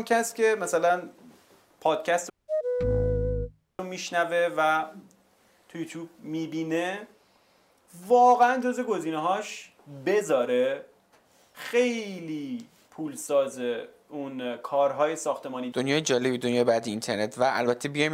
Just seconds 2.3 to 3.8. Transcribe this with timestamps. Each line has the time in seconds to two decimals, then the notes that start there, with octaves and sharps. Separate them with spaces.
2.50 D#5
2.63 B4
2.81 G#1 B3